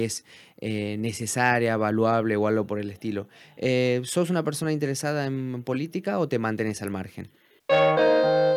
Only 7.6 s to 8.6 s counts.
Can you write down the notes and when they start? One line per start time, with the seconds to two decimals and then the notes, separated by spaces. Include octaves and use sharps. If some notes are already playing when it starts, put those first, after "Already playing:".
7.70 D#3 C#5
7.96 A#3 D#4 C5
8.23 D#3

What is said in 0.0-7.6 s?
es eh, necesaria, valuable o algo por el estilo. Eh, ¿Sos una persona interesada en política o te mantienes al margen?